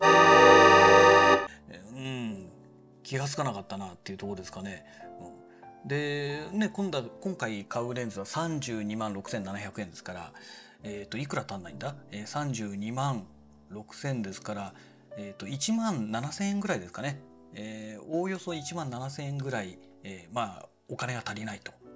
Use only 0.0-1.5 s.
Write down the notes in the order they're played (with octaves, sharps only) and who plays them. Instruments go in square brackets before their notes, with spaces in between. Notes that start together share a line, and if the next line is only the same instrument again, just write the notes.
[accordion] F#2 E3 G4 D5 A#5 D#6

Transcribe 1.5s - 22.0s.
うん気が付かなかったなっていうところですかね。うん、でね今度今回買うレンズは32万6700円ですから、えー、といくら足んないんだ、えー、32万 6000ですから、えー、と1万7000円ぐらいですかね。えー、おおよそ1万7000円ぐらい、えー、まあお金が足りないと。